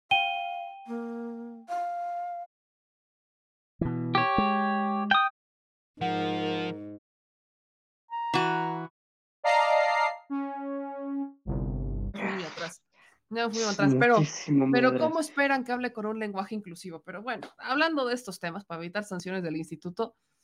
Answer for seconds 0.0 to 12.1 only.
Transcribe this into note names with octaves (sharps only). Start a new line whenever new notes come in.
F5 G5 D#7 G7
A#3
F5
B2 E3
G4 C#5
G#3
G5 D#6
G#2 F3 A#4 F#5
A#5
E3 F#4
D5 D#5 F5 A5 A#5 C7
C#4
G1 C2